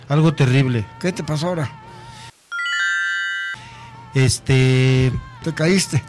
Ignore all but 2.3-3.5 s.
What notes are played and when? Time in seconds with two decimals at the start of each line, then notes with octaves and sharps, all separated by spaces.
2.52 F6
2.59 B6
2.66 F#7
2.73 A6
2.79 G6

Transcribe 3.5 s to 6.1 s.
Este. ¿Te caíste?